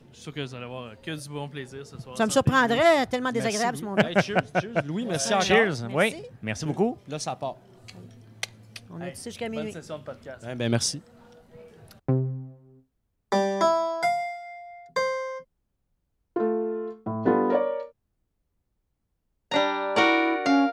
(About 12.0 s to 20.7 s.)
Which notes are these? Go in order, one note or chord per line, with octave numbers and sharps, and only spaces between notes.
C3
G3
E4
F5
C5
A3 F4
A2
G3 B3 D4 F4 A4
A#4 C#5 D5
G3 D4 A#5
E4 F#4 A#4 D5
C#4 F5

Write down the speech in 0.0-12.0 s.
Je suis sûr que vous allez avoir que du bon plaisir ce soir. Ça me surprendrait, tellement désagréable ce. Hey, cheers, cheers. Louis, merci encore. Cheers. Merci. Oui. Merci beaucoup. Là, ça part. On a dit jusqu'à Bonne minuit. session de podcast. Hein, ben, merci.